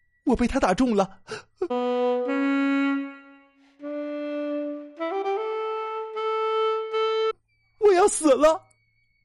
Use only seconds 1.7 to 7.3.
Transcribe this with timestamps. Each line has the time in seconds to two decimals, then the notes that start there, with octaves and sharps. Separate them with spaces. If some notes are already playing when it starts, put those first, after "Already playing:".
Already playing: B3
2.28 C#4
3.82 D4
5.00 E4
5.12 G4
5.24 G4
5.37 A4
6.16 A4
6.93 A4